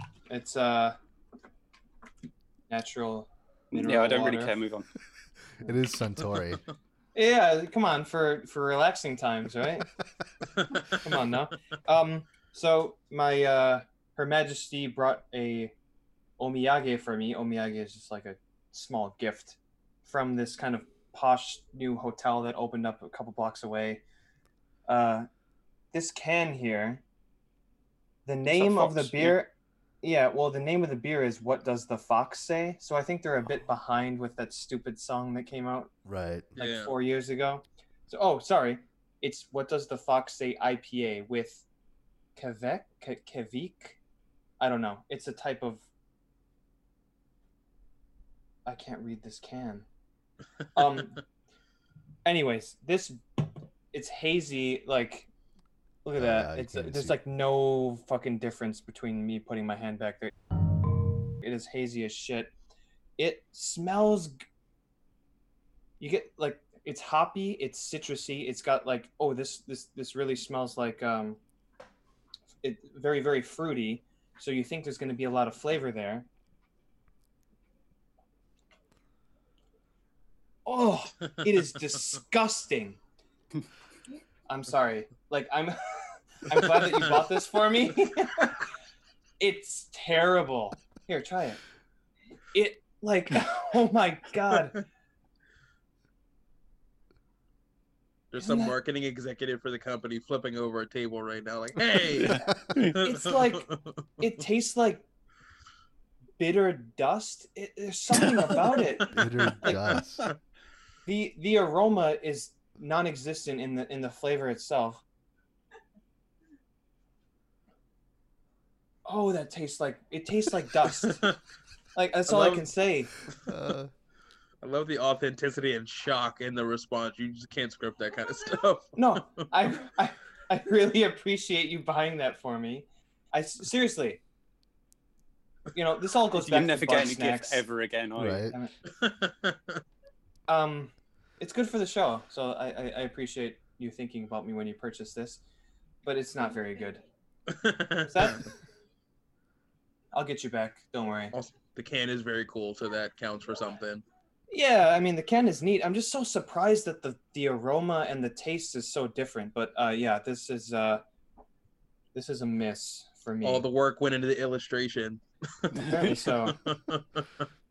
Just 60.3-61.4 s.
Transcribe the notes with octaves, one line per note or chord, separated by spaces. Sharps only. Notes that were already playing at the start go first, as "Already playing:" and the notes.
F#1 G#2 D#3 E3
B2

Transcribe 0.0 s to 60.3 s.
It's uh natural. Mineral Yeah, I don't really care. Move on. It is Suntory. Yeah, come on for for relaxing times, right? come on now. Um, so my uh, Her Majesty brought a omiyage for me. Omiyage is just like a small gift from this kind of posh new hotel that opened up a couple blocks away. Uh, this can here. The name of the Fox, beer. Yeah, well, the name of the beer is "What Does the Fox Say?" So I think they're a bit behind with that stupid song that came out Right. like Yeah. four years ago. So, oh, sorry, it's what does the fox say IPA with Quebec, Ke- Quebec? I don't know. It's a type of. I can't read this can. Um. anyways, this it's hazy. Like, look at that. you It's there's see. like no fucking difference between me putting my hand back there.